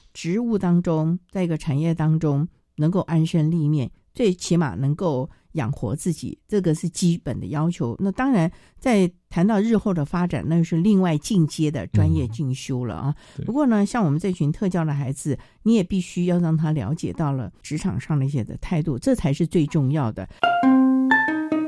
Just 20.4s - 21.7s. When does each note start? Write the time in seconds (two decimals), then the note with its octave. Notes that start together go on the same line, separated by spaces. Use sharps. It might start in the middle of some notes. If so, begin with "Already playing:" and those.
20.43 F5
20.63 C4
21.11 A5
21.28 D#4
21.52 D#4